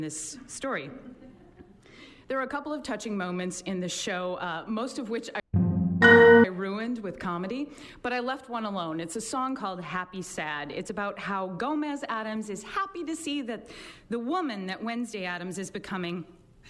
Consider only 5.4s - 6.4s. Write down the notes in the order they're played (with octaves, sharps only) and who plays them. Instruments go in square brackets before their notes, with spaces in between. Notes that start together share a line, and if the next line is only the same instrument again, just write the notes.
[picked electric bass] G2 F3 C4
[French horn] A#3 [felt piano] F#6 A#6